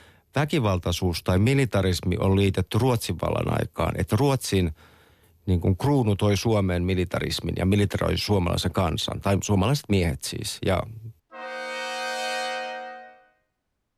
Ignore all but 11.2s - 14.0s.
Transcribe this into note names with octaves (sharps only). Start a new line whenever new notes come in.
A#3 D#4 C5 D#5 F#5